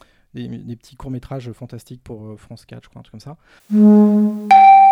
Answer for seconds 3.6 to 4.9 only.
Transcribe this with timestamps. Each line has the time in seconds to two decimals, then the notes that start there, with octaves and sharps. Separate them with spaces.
3.71 G#3
4.51 G5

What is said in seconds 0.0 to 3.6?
des, petits courts métrages fantastiques pour euh, France 4, je crois, un truc comme ça.